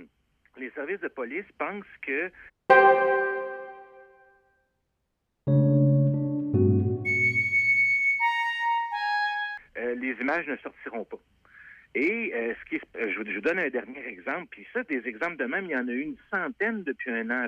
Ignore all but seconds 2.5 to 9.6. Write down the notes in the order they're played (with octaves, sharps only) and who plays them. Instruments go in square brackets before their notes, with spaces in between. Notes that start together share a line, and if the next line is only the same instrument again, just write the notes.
[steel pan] G4 C5 G5
[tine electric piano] C#3 G#3 A3 D4 C#5
D4
G2 A#2 G3 A3 C4 F#4
[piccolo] C#7
A#5
G#5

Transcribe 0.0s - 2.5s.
les services de police pensent que